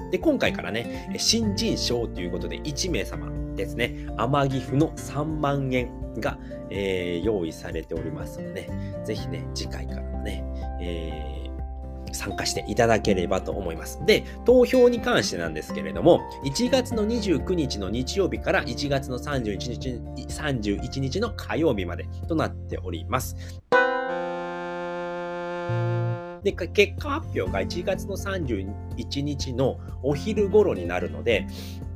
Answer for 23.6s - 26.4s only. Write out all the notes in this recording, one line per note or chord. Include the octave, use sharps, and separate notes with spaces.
C4 B4
F3
A#2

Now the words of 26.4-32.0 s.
で、結果発表が1月の31日のお昼頃になるので、